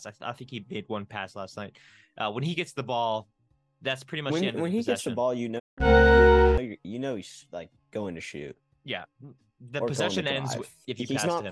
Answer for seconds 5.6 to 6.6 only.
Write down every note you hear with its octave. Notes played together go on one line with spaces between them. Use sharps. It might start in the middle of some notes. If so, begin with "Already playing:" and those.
C#2 A3 C4 A#4 F#5
F#4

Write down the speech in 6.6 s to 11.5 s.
you you know he's like going to shoot. Yeah, the or possession ends drive. if you he's pass not him.